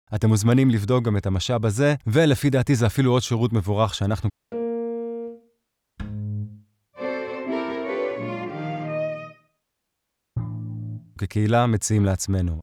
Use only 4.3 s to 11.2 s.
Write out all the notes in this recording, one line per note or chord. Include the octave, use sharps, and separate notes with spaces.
A#3
G#2
C4 F#4 A4 C5 D5
C4 E4 G4 A4 A#4
D4 F4 G4 A4 B4 C#5
A#2 F#3 G#3 D4 F4
A#2 D#3 F3 G4 F5
D#5
A2 E3 D4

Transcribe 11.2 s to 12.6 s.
כקהילה מציעים לעצמנו.